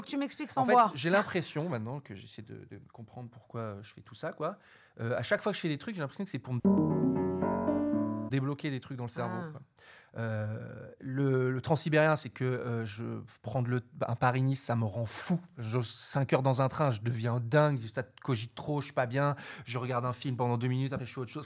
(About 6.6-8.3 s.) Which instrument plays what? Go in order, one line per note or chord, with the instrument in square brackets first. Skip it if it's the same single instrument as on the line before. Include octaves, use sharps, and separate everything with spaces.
[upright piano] F#1 [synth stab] G3
[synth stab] D#3
[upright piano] F#2
[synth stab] C3
[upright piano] F#2
F#1
D4
A2